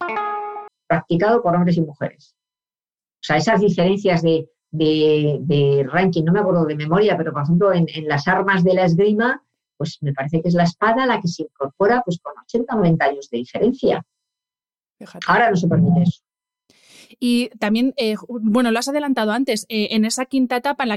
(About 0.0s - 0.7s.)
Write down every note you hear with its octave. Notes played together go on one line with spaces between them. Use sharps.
F4
A3
G#4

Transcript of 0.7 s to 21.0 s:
practicado por hombres y mujeres. O sea, esas diferencias de, ranking, no me acuerdo de memoria, pero por ejemplo, en, las armas de la esgrima, pues me parece que es la espada la que se incorpora pues con 80 o 90 años de diferencia. Ahora no se permite eso. Y también, eh, bueno, lo has adelantado antes, eh, en esa quinta etapa en la